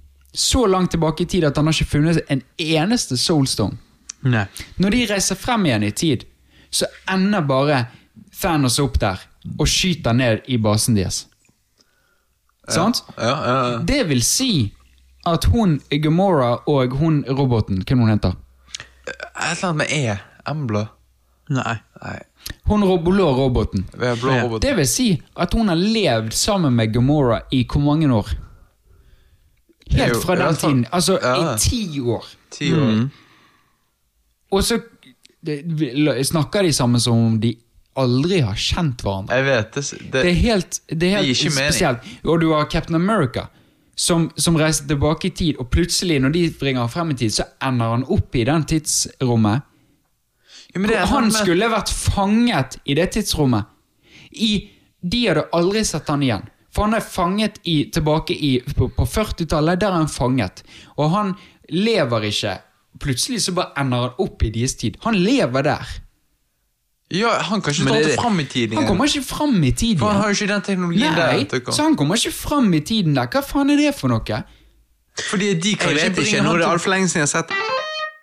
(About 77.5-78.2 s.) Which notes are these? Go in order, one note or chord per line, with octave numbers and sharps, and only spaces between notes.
G4
A4
C5
D#5